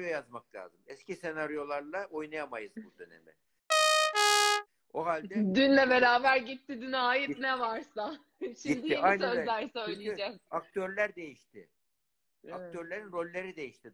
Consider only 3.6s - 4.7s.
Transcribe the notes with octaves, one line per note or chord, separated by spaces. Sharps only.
D#5
G#4